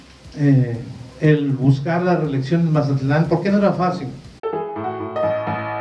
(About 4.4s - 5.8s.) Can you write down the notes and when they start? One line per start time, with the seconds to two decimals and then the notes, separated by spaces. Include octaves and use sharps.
4.43 A4
4.53 E3 G#4
4.76 A2
4.84 F#4
5.00 A2
5.16 D#5
5.23 A1
5.47 A1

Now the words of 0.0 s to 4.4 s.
eh, el buscar la reelección en Mazatlán. ¿Por qué no era fácil?